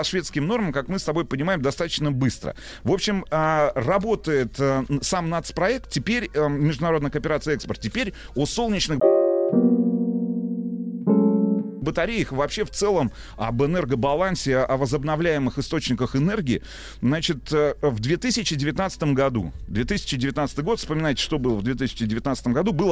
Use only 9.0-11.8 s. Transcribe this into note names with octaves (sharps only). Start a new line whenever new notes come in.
F4 G4 C#5 D#5
F#3 A#3 B3
F#3 G#3 A3 C#4 A4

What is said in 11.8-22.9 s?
батареях, вообще в целом об энергобалансе, о возобновляемых источниках энергии. Значит, э, в 2019 году, 2019 год, вспоминайте, что было в 2019 году, был